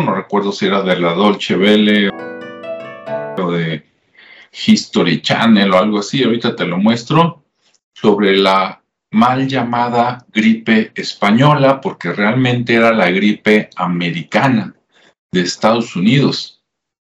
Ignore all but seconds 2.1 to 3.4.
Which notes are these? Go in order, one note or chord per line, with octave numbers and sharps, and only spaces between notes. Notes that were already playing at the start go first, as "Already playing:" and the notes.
Already playing: A2 G3 B3 C#5
B4
D5
E5
C#5 D5
D3 A3 B4